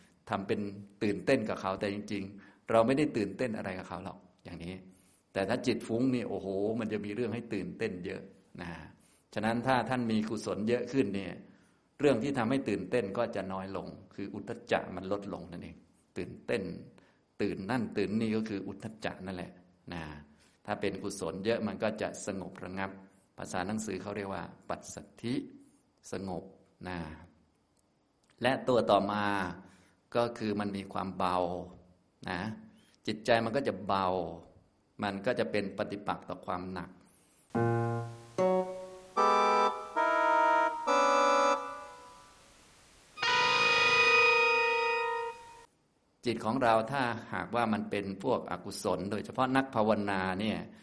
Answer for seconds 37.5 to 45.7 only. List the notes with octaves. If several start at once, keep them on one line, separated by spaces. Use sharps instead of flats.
A#2
F#3
G#3 B3 G4 A4 D6
D#4 E4 A#4
B3 C#4 D4 D6 E6
A#4 B4 D#6